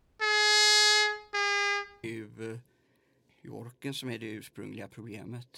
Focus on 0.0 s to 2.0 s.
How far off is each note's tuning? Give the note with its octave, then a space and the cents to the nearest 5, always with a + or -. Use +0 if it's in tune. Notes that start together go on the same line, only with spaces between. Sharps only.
G#4 +25
G#4 -40